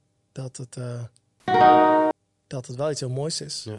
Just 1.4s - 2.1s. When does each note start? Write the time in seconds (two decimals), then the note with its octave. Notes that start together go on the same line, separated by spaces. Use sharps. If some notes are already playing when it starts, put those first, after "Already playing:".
1.48 F#4
1.54 A#4
1.60 D#4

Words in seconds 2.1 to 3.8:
dat het wel iets heel moois is. Ja.